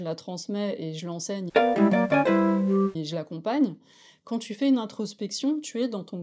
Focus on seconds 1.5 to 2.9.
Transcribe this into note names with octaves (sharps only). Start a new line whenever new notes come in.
B3 A#4 D5 F5
G3 G#3 E4
F#3 A#3 D5
D2 C#4 D5 G#5
G3 E4 B4 C5
G4